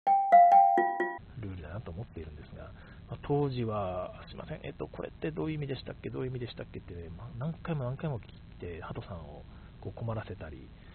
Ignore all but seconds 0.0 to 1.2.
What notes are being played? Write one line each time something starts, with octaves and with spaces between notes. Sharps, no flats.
G5
F5
G5
F4
F4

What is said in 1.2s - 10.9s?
ルールだなと思っているんですが、まあ、当時は、すいません、えっと、これってどういう意味でしたっけ、どういう意味でしたっけ？って、まあ、何回も何回も聞いて、ハトさんをこう困らせたり